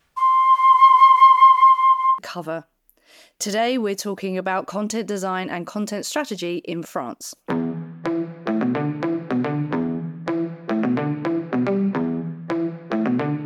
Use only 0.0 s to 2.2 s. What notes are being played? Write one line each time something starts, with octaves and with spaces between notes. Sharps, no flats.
C6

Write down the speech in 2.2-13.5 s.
Cover. Today we're talking about content design and content strategy in France.